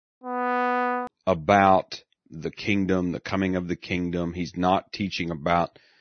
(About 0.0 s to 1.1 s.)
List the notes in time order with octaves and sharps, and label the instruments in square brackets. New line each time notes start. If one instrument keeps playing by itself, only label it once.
[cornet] B3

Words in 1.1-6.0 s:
about the kingdom, the coming of the kingdom. He's not teaching about